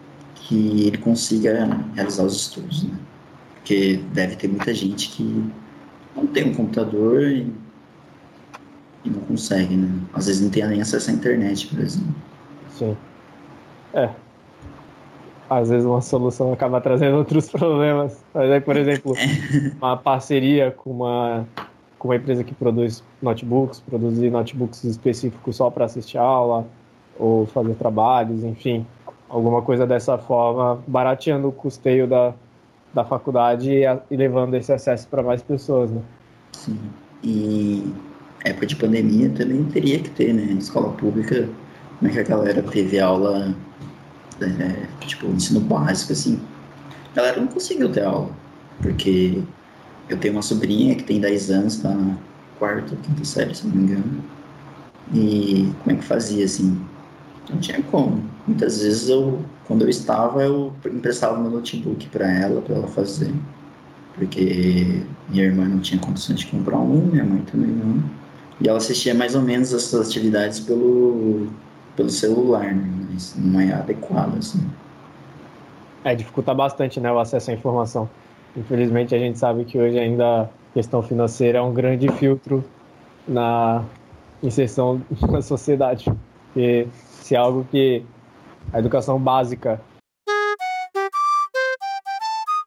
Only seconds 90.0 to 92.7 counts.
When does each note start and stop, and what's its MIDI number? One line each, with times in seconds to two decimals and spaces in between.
90.27 90.53 68
90.60 90.83 78
90.95 91.07 67
91.13 91.43 86
91.54 91.74 72
91.81 91.98 79
92.06 92.18 79
92.20 92.43 81
92.47 92.59 87